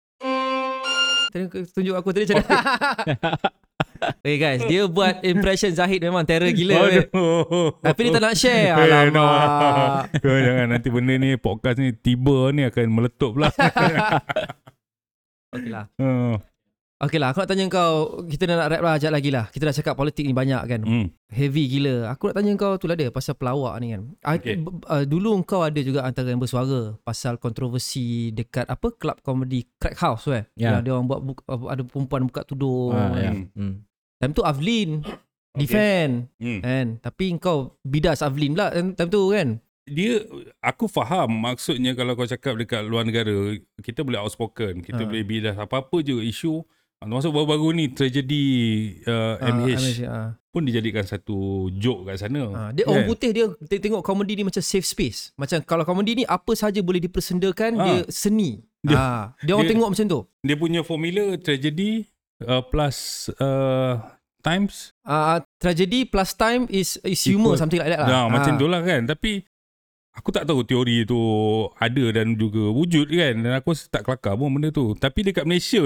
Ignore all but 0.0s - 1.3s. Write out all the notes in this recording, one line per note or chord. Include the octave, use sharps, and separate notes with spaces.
C4
F6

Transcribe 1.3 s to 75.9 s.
Tadi tunjuk aku tadi macam mana? Okay guys, dia buat impression Zahid memang terror gila. Aduh. Tapi dia tak nak share. Eh, no. Alamak. Kau jangan nanti benda ni podcast ni tiba ni akan meletup pula. Okay lah. Hmm. Okay lah, aku nak tanya kau, kita dah nak wrap lah sekejap lagi lah. Kita dah cakap politik ni banyak kan. Hmm. Heavy gila. Aku nak tanya kau tu lah dia, pasal pelawak ni kan. Okay. Okay. Uh, dulu kau ada juga antara yang bersuara pasal kontroversi dekat apa, club comedy Crack House eh. Ya. Yang dia orang buat, buka, ada perempuan buka tudung. Ah, ya. Hmm. Time tu Avlin defend Hmm. kan. Tapi kau bidas Avlin pula time tu kan. Dia aku faham maksudnya kalau kau cakap dekat luar negara kita boleh outspoken, kita Ha. boleh bidas apa-apa je isu Termasuk baru-baru ni tragedi uh, Ah, MH ah. pun dijadikan satu joke kat sana. Ah, dia Kan? orang putih dia, dia tengok komedi ni macam safe space. Macam kalau komedi ni apa saja boleh dipersendakan, Ah. dia seni. Dia- ah, dia orang dia- tengok macam tu. Dia punya formula tragedy uh, plus uh, times Ah, tragedy plus time is is humor Equal. something like that lah. Nah, Ah. macam tu lah kan. Tapi aku tak tahu teori tu ada dan juga wujud kan dan aku tak kelakar pun benda tu tapi dekat Malaysia